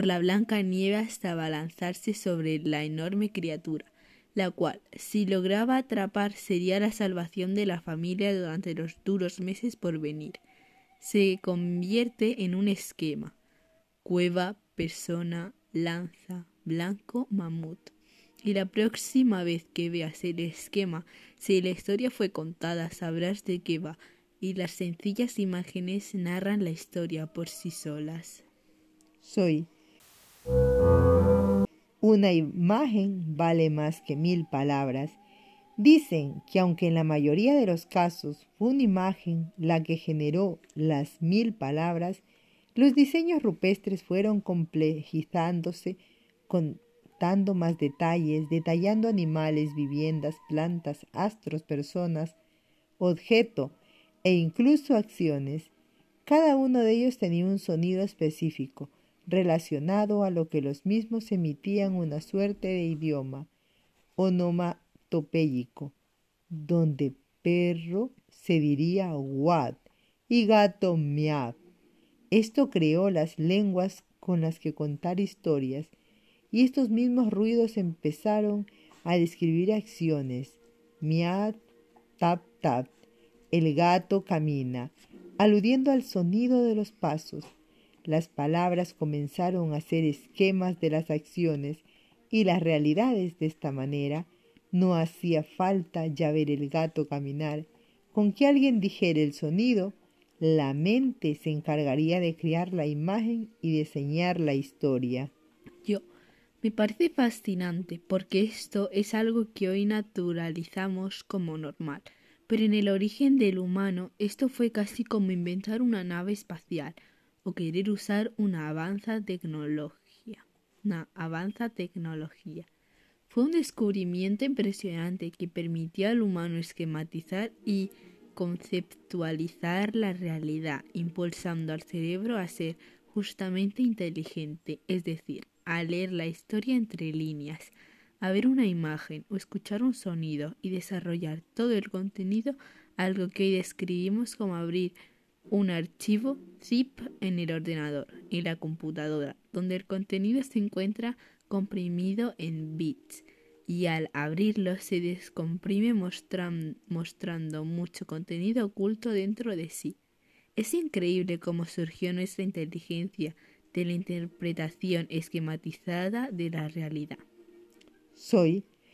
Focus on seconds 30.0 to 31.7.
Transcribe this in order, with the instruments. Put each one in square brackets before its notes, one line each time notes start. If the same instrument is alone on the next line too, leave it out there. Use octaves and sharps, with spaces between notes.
[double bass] C2 [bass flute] B4
[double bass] F2 B2
G3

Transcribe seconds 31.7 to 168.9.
Una imagen vale más que mil palabras. Dicen que aunque en la mayoría de los casos fue una imagen la que generó las mil palabras, los diseños rupestres fueron complejizándose contando más detalles, detallando animales, viviendas, plantas, astros, personas, objeto e incluso acciones. Cada uno de ellos tenía un sonido específico, relacionado a lo que los mismos emitían una suerte de idioma onomatopéyico, donde perro se diría wad y gato miab. Esto creó las lenguas con las que contar historias, y estos mismos ruidos empezaron a describir acciones. Miad, tap, tap, el gato camina, aludiendo al sonido de los pasos. Las palabras comenzaron a ser esquemas de las acciones y las realidades de esta manera. No hacía falta ya ver el gato caminar. Con que alguien dijera el sonido, la mente se encargaría de crear la imagen y diseñar la historia. Me parece fascinante porque esto es algo que hoy naturalizamos como normal. Pero en el origen del humano esto fue casi como inventar una nave espacial o querer usar una avanza tecnología. Una avanza tecnología. Fue un descubrimiento impresionante que permitió al humano esquematizar y conceptualizar la realidad, impulsando al cerebro a ser justamente inteligente, es decir, a leer la historia entre líneas, a ver una imagen o escuchar un sonido y desarrollar todo el contenido, algo que hoy describimos como abrir un archivo zip en el ordenador y la computadora, donde el contenido se encuentra comprimido en bits y al abrirlo se descomprime mostrando mucho contenido oculto dentro de sí. Es increíble cómo surgió nuestra inteligencia de la interpretación esquematizada de la realidad. Soy,